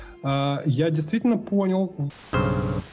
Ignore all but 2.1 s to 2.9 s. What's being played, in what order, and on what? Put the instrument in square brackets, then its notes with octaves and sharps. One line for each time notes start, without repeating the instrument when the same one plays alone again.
[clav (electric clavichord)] B1 G2 C#3 C5